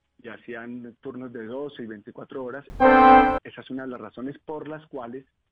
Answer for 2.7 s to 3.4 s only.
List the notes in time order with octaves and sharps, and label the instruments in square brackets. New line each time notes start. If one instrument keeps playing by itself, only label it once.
[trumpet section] B3 D4 A4 C5 G5 [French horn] C4